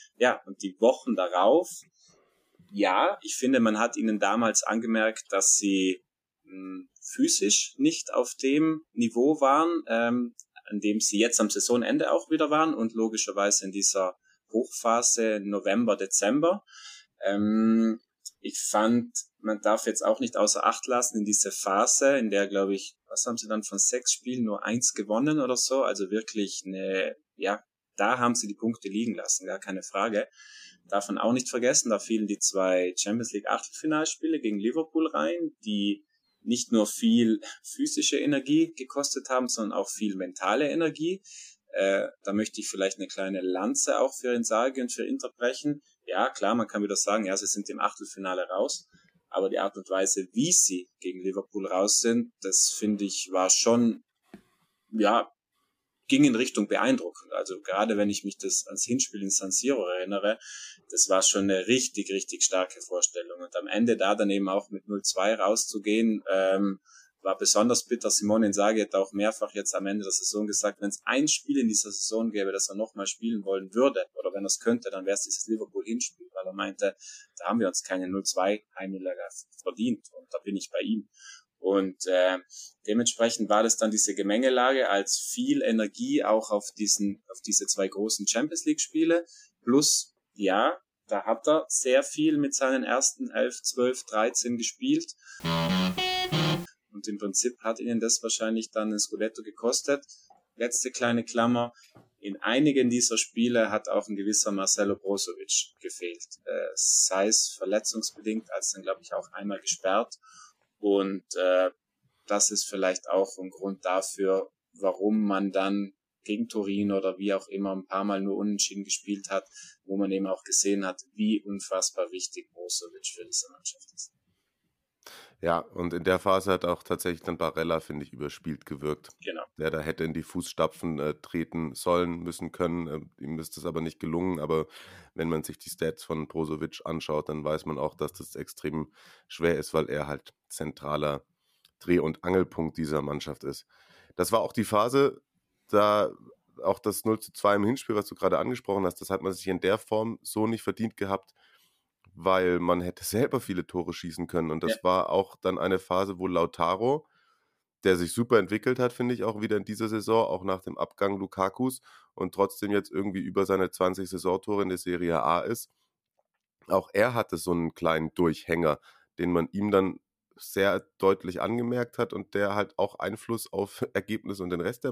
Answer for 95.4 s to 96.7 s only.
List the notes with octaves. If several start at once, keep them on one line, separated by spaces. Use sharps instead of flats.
E2
F#2
F#4
D#3 F3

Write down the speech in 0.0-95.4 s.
Ja, und die Wochen darauf ja, ich finde, man hat ihnen damals angemerkt, dass sie mh, hm, physisch nicht auf dem Niveau waren, ähm, an dem sie jetzt am Saisonende auch wieder waren und logischerweise in dieser Hochphase November, Dezember. Ähm, ich fand, man darf jetzt auch nicht außer Acht lassen in diese Phase, in der, glaube ich, was haben sie dann von sechs Spielen nur eins gewonnen oder so, also wirklich eine, ja, da haben sie die Punkte liegen lassen, gar keine Frage. Darf man auch nicht vergessen, da fielen die zwei Champions League Achtelfinalspiele gegen Liverpool rein, die nicht nur viel physische Energie gekostet haben, sondern auch viel mentale Energie. Äh, da möchte ich vielleicht eine kleine Lanze auch für Insage und für Inter brechen. Ja, klar, man kann wieder sagen, ja, sie sind im Achtelfinale raus. Aber die Art und Weise, wie sie gegen Liverpool raus sind, das finde ich war schon, ja, ging in Richtung beeindruckend. Also gerade wenn ich mich das ans Hinspiel in San Siro erinnere, das war schon eine richtig, richtig starke Vorstellung. Und am Ende da dann eben auch mit 0-2 rauszugehen, ähm, war besonders bitter. Simone Inzaghi hat auch mehrfach jetzt am Ende der Saison gesagt, wenn es ein Spiel in dieser Saison gäbe, das er nochmal spielen wollen würde, oder wenn er es könnte, dann wäre es dieses Liverpool-Hinspiel, weil er meinte, da haben wir uns keine 0-2 Heimniederlage verdient. Und da bin ich bei ihm. Und äh, dementsprechend war das dann diese Gemengelage als viel Energie auch auf diesen, auf diese zwei großen Champions League Spiele. Plus, ja, da hat er sehr viel mit seinen ersten 11, 12, 13 gespielt.